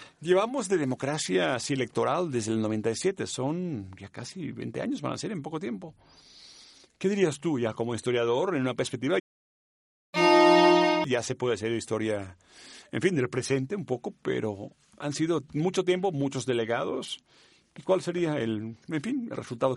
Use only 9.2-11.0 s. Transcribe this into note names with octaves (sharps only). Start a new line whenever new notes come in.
F3 D#4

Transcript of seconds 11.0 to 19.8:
Ya se puede hacer historia, en fin, del presente un poco, pero han sido mucho tiempo, muchos delegados. ¿Y cuál sería el, en fin, el resultado?